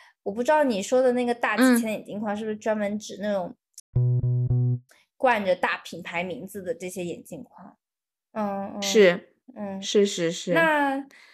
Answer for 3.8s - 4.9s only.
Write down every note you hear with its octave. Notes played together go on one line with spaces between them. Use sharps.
B2
B2
B2